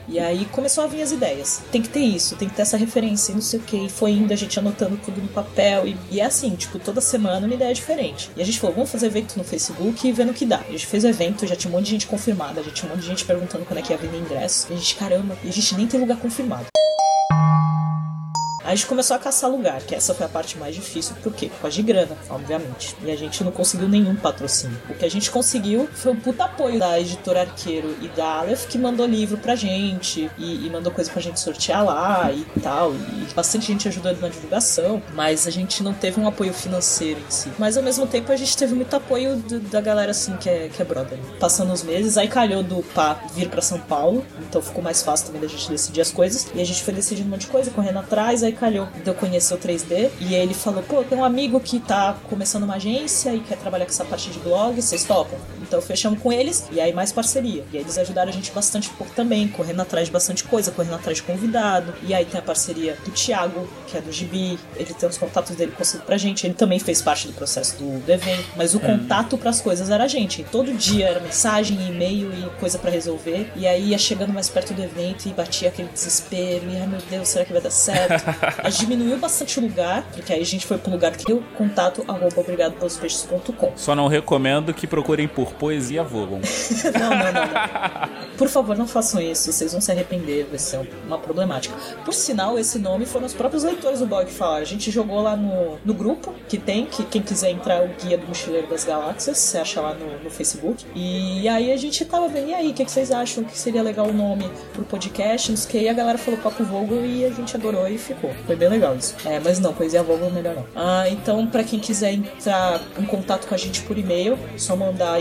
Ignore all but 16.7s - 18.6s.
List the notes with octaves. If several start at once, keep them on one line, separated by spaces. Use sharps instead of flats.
D#5
G5
D#3
A#5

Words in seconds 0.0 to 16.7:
E aí começou a vir as ideias. Tem que ter isso, tem que ter essa referência e não sei o que. E foi indo, a gente anotando tudo no papel. E, e é assim, tipo, toda semana uma ideia diferente. E a gente falou: Vamos fazer evento no Facebook e vendo o que dá. A gente fez evento, já tinha um monte de gente confirmada, já tinha um monte de gente perguntando quando é que ia vender ingresso. E a gente, caramba, e a gente nem tem lugar confirmado.